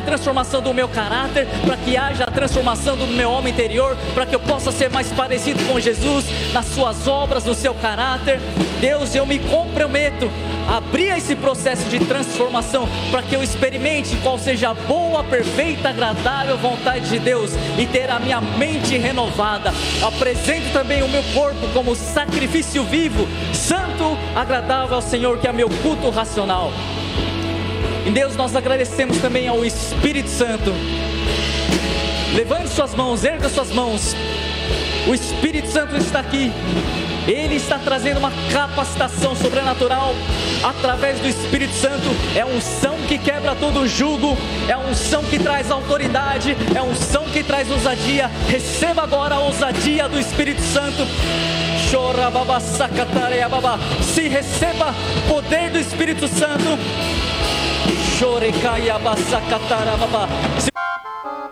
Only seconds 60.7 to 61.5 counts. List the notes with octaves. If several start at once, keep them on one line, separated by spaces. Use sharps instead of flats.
F5 G5 C6 C#6
A4 C6
C#4 D4 G#4